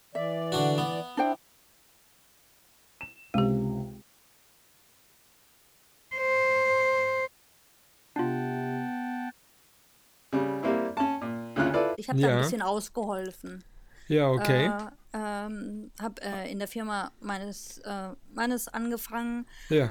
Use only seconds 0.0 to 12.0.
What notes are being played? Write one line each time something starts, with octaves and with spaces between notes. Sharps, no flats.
E3 D5 E5
D3 D4 F#4
B3
D4 E4 C5 G5
E7
C#2 C3 G#3 G4
C5
C3 B3 D4 F4 F#5 G5 A5
C#3 G3
G3 A#3 C4 E4
C#4 A5
A#2
D2 C#3 C#4 F4 F#6
E4 F4 A4 B4 D5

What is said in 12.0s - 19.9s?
Ich habe da Ja. ein bisschen ausgeholfen. Ja, okay. Äh, ähm, habe äh, in der Firma meines äh, Mannes angefangen Ja.